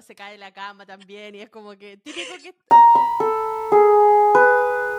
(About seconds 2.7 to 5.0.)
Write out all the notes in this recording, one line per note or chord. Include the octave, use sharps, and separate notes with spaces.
A#5
B5
A4
G#4
B4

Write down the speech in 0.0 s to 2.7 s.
se cae en la cama también y es como que típico que